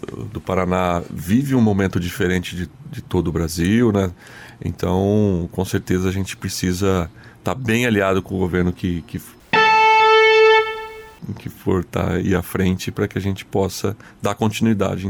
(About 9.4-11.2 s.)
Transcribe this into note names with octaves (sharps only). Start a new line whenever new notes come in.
A4 A5